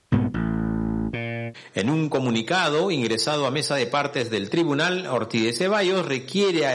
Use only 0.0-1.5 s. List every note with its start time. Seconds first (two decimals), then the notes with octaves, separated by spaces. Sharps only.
0.12 C2 G#2 B2 B3
0.34 A1
1.13 A#2